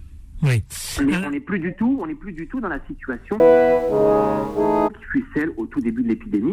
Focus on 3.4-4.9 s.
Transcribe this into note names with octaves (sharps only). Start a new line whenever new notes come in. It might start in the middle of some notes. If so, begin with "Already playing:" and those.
Already playing: E3 B3 E4 B4
D#2 C#3 G#3 D#4 G#4
E3 A3 D#4 G#4